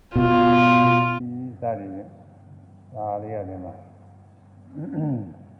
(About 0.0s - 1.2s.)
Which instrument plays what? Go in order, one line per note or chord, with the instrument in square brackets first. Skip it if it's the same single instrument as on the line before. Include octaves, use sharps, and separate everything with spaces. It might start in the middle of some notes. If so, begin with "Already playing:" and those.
[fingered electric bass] B2 [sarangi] F4